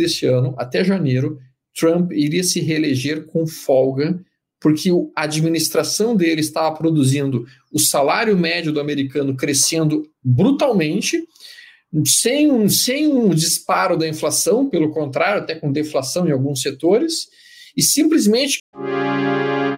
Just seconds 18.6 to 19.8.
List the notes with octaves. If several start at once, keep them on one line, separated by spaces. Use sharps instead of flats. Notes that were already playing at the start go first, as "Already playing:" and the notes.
C#3 G3 C#4 F4 G4 G#4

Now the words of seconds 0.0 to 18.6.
desse ano, até janeiro, Trump iria se reeleger com folga, porque a administração dele estava produzindo o salário médio do americano crescendo brutalmente, sem um, sem um disparo da inflação, pelo contrário, até com deflação em alguns setores, e simplesmente,